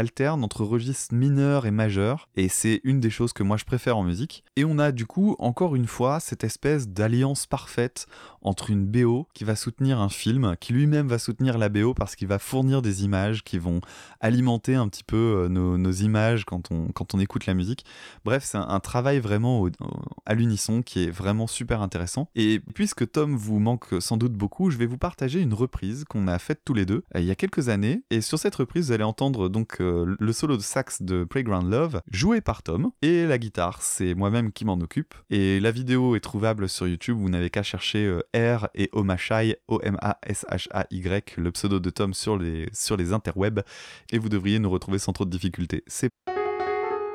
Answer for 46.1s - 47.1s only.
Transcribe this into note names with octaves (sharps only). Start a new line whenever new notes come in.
F#4
G#4
F#4
F#4
G#4
A4
G#4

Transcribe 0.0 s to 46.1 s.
alterne entre registres mineurs et majeurs, et c'est une des choses que moi je préfère en musique. Et on a du coup, encore une fois, cette espèce d'alliance parfaite entre une BO qui va soutenir un film, qui lui-même va soutenir la BO parce qu'il va fournir des images qui vont alimenter un petit peu euh, nos, images quand on, quand on écoute la musique. Bref, c'est un, travail vraiment à l'unisson qui est vraiment super intéressant. Et puisque Tom vous manque sans doute beaucoup, je vais vous partager une reprise qu'on a faite tous les deux euh, il y a quelques années. Et sur cette reprise, vous allez entendre donc euh, le solo de sax de Playground Love joué par Tom et la guitare, c'est moi-même qui m'en occupe. Et la vidéo est trouvable sur YouTube. Vous n'avez qu'à chercher euh, R et Omashai, O-M-A-S-H-A-Y, le pseudo de Tom sur les interwebs, et vous devriez nous retrouver sans trop de difficultés. C'est